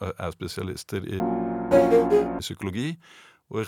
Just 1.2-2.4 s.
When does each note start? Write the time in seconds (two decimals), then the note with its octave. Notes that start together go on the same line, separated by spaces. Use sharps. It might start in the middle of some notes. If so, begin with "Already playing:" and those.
Already playing: A#1 A#2 F#3 C#4 F4
1.71 A#1 A#2 F#3 C#4 F4 C#5
1.91 A#4
2.11 G#4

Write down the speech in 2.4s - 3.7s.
psykologi og